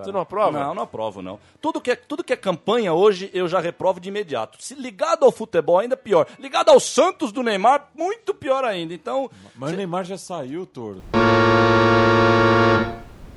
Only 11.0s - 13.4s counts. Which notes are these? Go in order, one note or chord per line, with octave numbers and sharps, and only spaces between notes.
A2 A#3 F4 C#5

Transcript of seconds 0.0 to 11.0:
Você não aprova? Não, não aprovo, não. Tudo que, é, tudo que é campanha hoje, eu já reprovo de imediato. Se ligado ao futebol, ainda pior. Ligado ao Santos do Neymar, muito pior ainda. Então, Mas o Neymar já saiu, Toro.